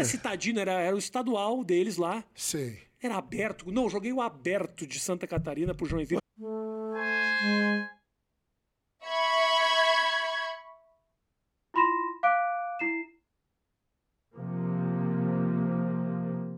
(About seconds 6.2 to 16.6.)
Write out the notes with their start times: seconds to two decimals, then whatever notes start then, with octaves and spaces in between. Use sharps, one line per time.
6.38 A3
6.94 C5 G#5
7.39 G#3
9.05 E5 B5 C#6 G#6
11.74 E4 F4 B5 C6 A#6 E7
12.23 F5 D6 F#6 D7
12.79 E4 C7 E7
14.34 C3 F3 A#3